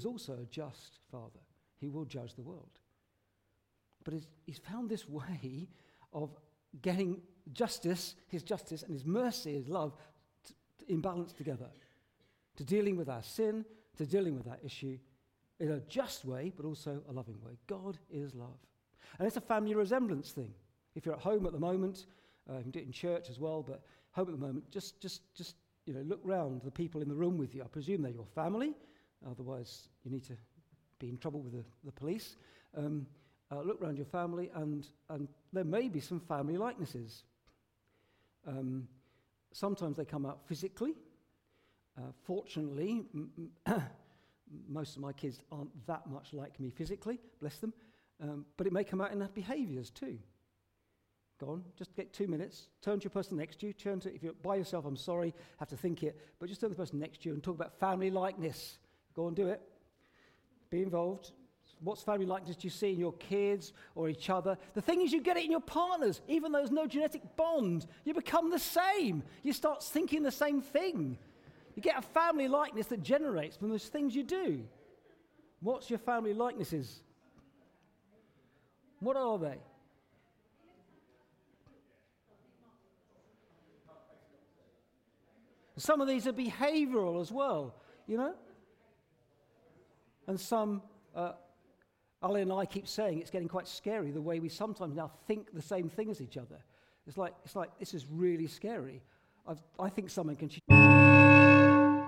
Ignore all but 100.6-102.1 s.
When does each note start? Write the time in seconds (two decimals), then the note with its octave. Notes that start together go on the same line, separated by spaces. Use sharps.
100.70 G#2 C#3 D4 C#5 E7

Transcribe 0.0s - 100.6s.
is also a just Father. He will judge the world. But he's, he's found this way of getting justice, his justice, and his mercy, his love, to, to in balance together. To dealing with our sin, to dealing with that issue, in a just way, but also a loving way. God is love. And it's a family resemblance thing. If you're at home at the moment, uh, you can do it in church as well, but home at the moment, just, just, just you know, look round the people in the room with you. I presume they're your family, otherwise you need to be in trouble with the, the police. Um, uh, look around your family, and, and there may be some family likenesses. Um, sometimes they come out physically. Uh, fortunately, m- most of my kids aren't that much like me physically, bless them, um, but it may come out in their behaviors too. Go on, just get two minutes. Turn to your person next to you. Turn to, if you're by yourself, I'm sorry, have to think it, but just turn to the person next to you and talk about family likeness. Go and do it. Be involved. What's family likeness do you see in your kids or each other? The thing is, you get it in your partners, even though there's no genetic bond. You become the same. You start thinking the same thing. You get a family likeness that generates from those things you do. What's your family likenesses? What are they? Some of these are behavioral as well, you know? And some, uh, Ali and I keep saying it's getting quite scary the way we sometimes now think the same thing as each other. It's like, it's like this is really scary. I've, i think something, and she